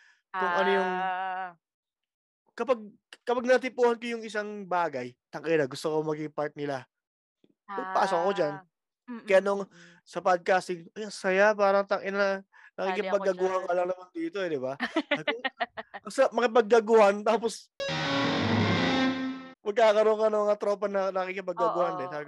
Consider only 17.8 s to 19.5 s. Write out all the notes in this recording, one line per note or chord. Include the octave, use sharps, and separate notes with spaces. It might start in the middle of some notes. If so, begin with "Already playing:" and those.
Already playing: C#5
D#3
C#4
A#3
G#2
F3
C4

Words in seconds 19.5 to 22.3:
magkakaroon ka ng mga tropa na nakikipaggaguhan din. Oo, Sabi